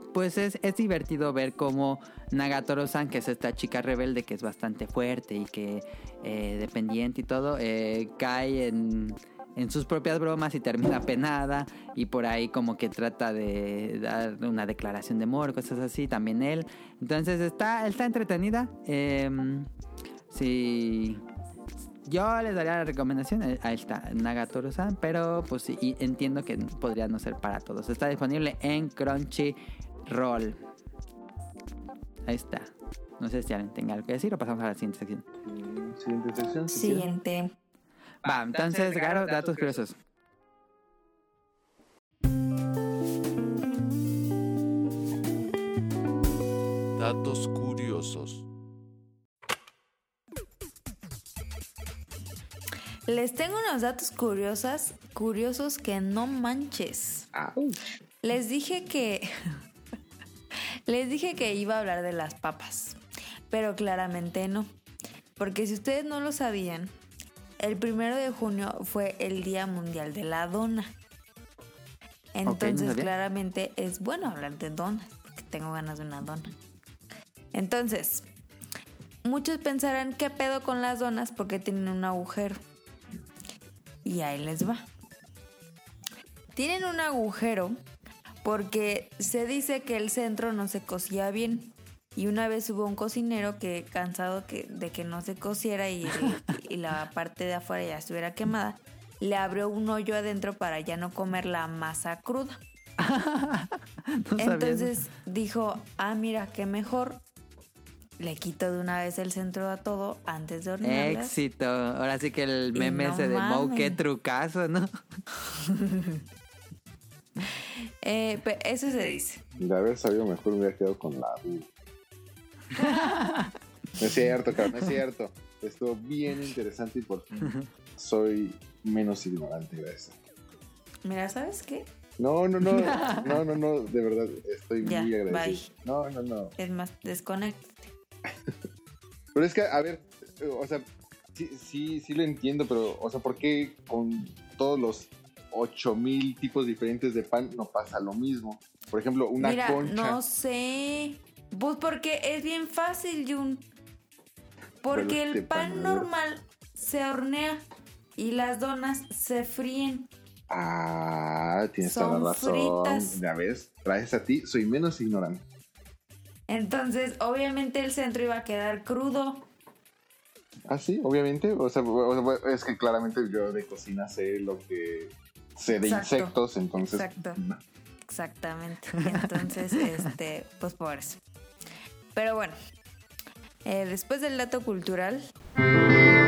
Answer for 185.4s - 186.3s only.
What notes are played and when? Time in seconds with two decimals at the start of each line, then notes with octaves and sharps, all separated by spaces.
185.57 C3 C4
185.73 E3 A3 E4
185.89 C3 D4
186.04 E3 A3 E4